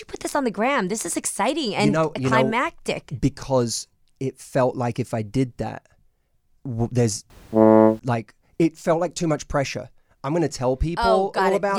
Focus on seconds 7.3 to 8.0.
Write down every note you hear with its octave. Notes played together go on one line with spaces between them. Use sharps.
A2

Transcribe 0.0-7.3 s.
you put this on the gram? This is exciting and know- you know- climactic. Because it felt like if I did that, w- there's